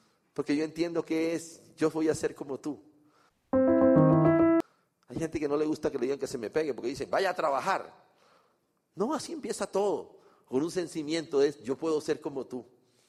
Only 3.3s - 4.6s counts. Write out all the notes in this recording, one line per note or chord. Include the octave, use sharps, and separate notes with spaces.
C4
E4
C4
D#3
E4
E4
E4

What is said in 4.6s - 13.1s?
Hay gente que no le gusta que le digan que se me pegue, porque dicen, vaya a trabajar. No, así empieza todo, con un sentimiento de, yo puedo ser como tú.